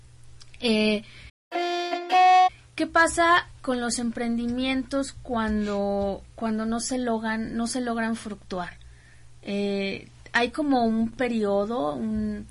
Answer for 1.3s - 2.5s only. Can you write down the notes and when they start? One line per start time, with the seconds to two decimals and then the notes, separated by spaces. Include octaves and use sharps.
1.53 F4
2.10 F#4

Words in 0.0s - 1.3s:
Eh,